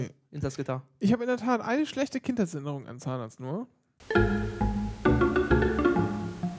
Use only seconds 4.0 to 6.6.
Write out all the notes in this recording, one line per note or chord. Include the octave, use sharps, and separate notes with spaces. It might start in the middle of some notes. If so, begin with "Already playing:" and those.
A4
G#1 G#2 G#3 F4 G#4
G#1 G#2 G#3
C#2 B2 A3 D4 F#4
C#4 F4
D4 F#4
C#2 B2 A3 F4 G#4
F#4 A4
D4
C#4 F4
G#2 F3 G#3
F3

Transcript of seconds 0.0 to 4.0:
äh, in Salzgitter. Ich habe in der Tat eine schlechte Kindheitserinnerung an Zahnarzt nur.